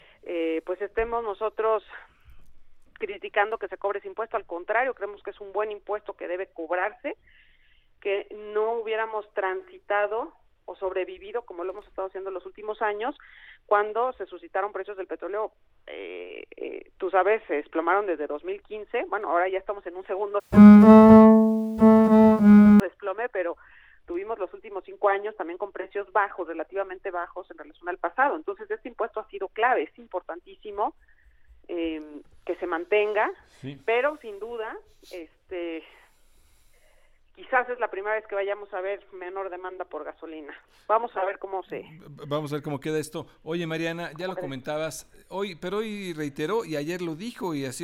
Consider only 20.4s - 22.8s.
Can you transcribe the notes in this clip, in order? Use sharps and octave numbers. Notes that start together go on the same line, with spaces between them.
G#3
A3
A3
A3
G#3